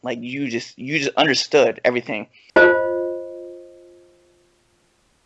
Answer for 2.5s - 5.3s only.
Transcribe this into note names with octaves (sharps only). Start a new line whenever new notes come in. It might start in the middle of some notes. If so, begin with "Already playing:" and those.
F4 C5 D#5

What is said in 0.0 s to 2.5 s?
Like you just you just understood everything.